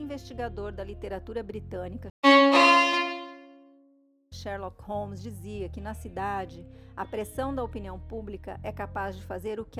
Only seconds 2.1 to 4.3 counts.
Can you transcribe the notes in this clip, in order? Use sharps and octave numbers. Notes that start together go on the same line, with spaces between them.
C#4
F4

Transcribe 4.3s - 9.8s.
Sherlock Holmes dizia que na cidade a pressão da opinião pública é capaz de fazer o que